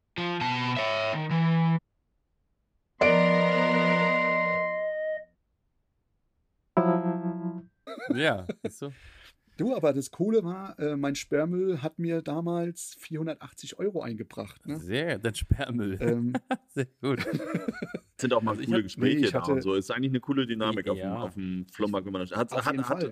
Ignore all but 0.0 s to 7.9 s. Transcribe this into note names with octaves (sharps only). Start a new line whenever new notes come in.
F3
B2 A5
C#5 E5
D#3
E3
F3 B3 A#4 D5 D#5 C6 D7
F3 F#3 E4